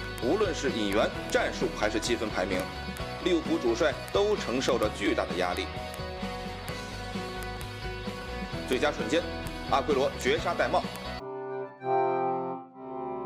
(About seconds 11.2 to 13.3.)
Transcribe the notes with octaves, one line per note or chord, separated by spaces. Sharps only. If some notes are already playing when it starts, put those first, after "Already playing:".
Already playing: C3 G3 D4
A5
G5
A5
C3 F3 C4 G5
D2 C3 G3 C4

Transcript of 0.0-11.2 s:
无论是引援、战术还是积分排名，利物浦主帅都承受着巨大的压力。最佳瞬间，阿奎罗绝杀戴帽。